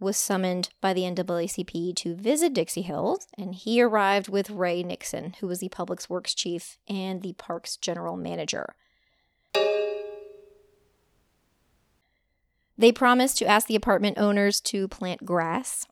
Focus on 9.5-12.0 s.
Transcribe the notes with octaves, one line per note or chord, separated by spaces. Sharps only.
G4 G#4 C#5 D#5 G#5